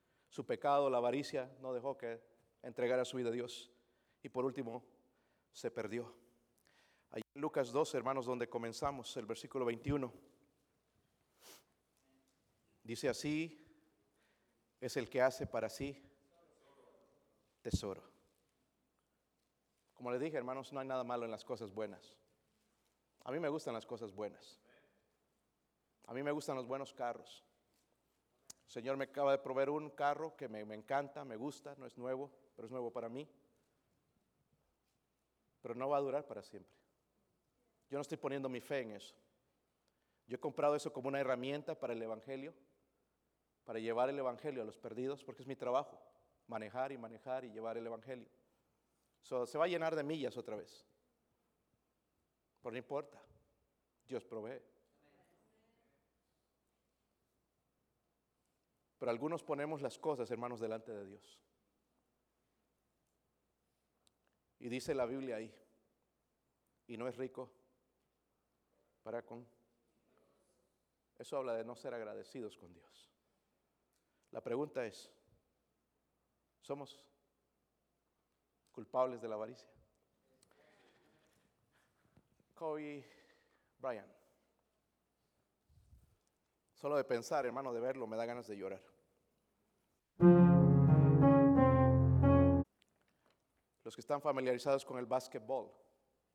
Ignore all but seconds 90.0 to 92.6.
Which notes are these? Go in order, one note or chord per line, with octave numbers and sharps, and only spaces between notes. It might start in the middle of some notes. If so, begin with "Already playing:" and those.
F2 C#3 F3
D#3
C#4
F2 C3 C4
C#4